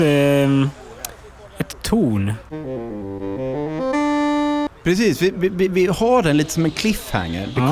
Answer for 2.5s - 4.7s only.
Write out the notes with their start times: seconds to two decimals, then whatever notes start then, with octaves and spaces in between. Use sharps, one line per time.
2.51 D#3
2.64 C3
2.77 A#2
2.90 G#2
3.02 G2
3.20 G2
3.37 C3
3.54 D3
3.67 D#3
3.80 C4
3.93 D4